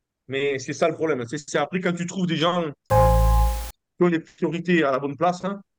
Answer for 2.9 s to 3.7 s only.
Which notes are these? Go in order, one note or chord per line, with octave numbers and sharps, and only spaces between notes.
A1 C5 G#5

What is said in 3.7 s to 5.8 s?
qui ont les priorités à la bonne place, hein,